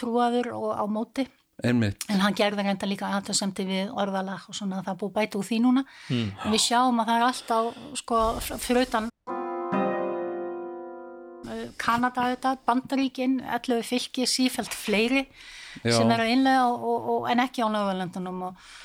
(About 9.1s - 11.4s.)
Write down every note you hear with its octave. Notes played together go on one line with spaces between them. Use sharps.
B3 C4 F4
G3 B3 C4 D#5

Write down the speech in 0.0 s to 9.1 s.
trúaður og á móti einmitt. En hann gerði reynda líka aðtöðsemdi við orðalag og svona það búið bæta úr því núna. En við sjáum að það er alltaf sko, utan